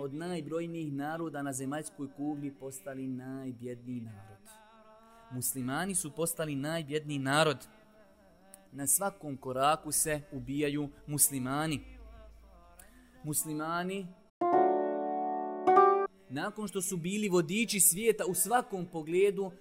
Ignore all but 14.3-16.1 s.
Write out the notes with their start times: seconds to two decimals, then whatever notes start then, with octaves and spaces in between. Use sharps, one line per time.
14.41 F4
14.52 F#3 A3 D4 F#4
15.67 F#4
15.76 G4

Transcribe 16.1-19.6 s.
nakon što su bili vodiči svijeta u svakom pogledu,